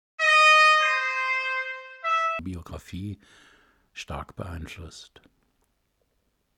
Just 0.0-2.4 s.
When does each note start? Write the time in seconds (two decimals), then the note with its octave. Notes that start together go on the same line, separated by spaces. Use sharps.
0.20 D#5
0.82 C5
2.04 E5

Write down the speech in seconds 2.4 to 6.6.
Biografie stark beeinflusst.